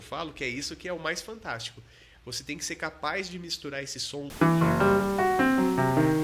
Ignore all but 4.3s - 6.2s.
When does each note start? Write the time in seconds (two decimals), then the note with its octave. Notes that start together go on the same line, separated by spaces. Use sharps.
4.41 E3
4.61 F#1
4.80 G3
5.00 G3
5.18 F#4
5.39 C4
5.58 F#3
5.78 C3
5.97 D#3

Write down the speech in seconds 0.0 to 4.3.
falo, que é isso que é o mais fantástico. Você tem que ser capaz de misturar esse som